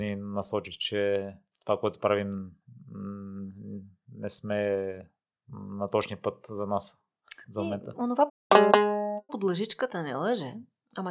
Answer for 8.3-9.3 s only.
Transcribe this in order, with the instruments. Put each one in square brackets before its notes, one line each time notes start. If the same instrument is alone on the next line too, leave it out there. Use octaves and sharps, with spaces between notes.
[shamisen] G3 G#3
G#3